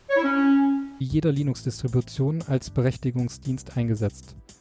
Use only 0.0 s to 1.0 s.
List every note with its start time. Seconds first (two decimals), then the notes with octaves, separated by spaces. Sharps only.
0.10 C#5
0.17 E4
0.23 C#4